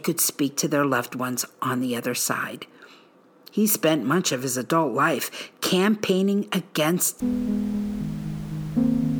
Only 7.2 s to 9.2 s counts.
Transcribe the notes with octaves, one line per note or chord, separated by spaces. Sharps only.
G#3 B3
G#3
G#3
D#3
D#3
D#3
G#3 A#3 C4
D#3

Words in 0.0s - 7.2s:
could speak to their loved ones on the other side. He spent much of his adult life campaigning against